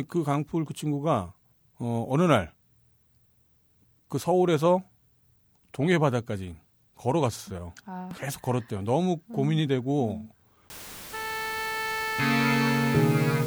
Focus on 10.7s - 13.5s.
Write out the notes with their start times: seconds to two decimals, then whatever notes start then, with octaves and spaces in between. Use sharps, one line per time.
11.14 A4
12.19 C#3 A#3
12.94 B2 D#3 G#4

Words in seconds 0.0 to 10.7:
그 강풀 그 친구가 어, 어느 날그 서울에서 동해 바다까지 걸어갔었어요. 아. 계속 걸었대요. 너무 고민이 되고